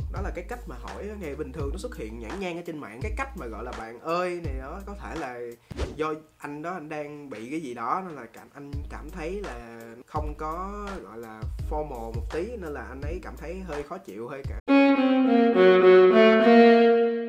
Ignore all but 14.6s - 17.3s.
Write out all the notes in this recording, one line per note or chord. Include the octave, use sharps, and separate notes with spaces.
C#4
C4
A#3
F#3
F#3
A3
A#3